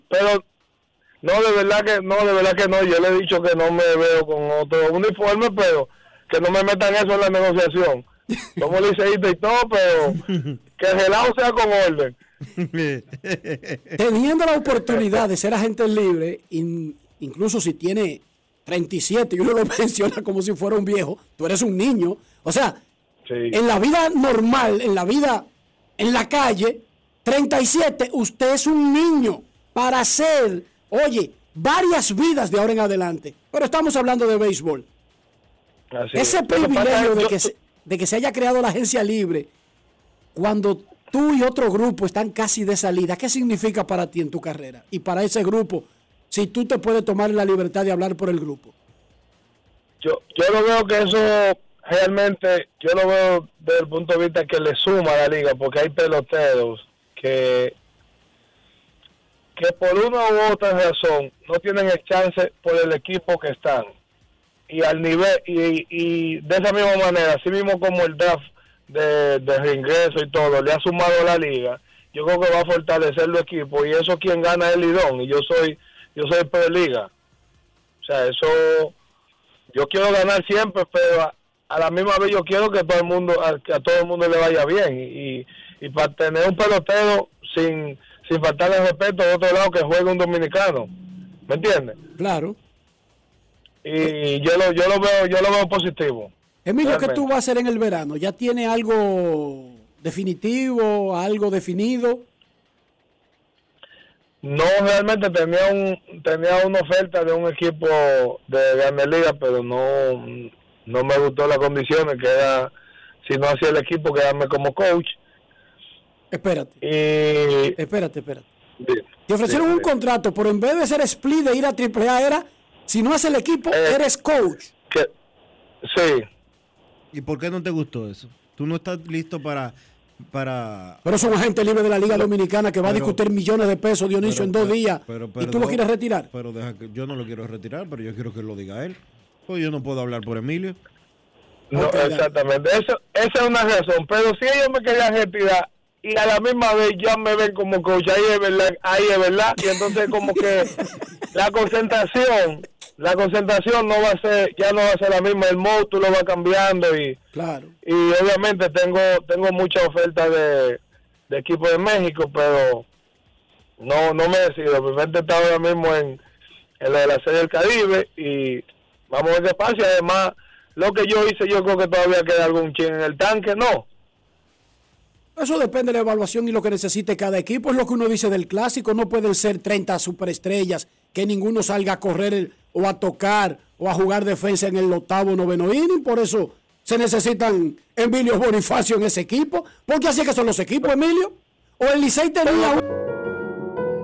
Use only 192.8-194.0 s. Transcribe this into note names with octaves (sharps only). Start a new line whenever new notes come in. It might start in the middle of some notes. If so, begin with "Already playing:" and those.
Already playing: G2 C#5
G1 B4
G1 A#4
F#3 A#4
F#3
F#3
E1 B4